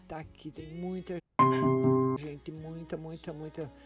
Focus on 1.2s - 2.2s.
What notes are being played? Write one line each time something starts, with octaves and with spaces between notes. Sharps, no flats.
C3 C6
C3
C3